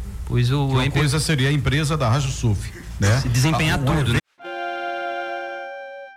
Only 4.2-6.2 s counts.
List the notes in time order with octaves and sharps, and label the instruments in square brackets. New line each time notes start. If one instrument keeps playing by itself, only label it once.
[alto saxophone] F4 [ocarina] C#5 [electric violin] F5 [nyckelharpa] G5